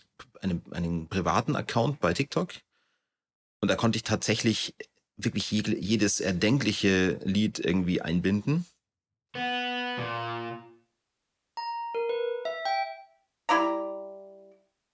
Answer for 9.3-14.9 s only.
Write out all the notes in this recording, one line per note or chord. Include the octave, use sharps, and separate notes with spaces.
B3
A#2
A#5
A#4
B4
E5
G5
G3 E4 D5 A#5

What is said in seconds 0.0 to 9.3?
einen, einen privaten Account bei TikTok und da konnte ich tatsächlich wirklich jedes erdenkliche Lied irgendwie einbinden.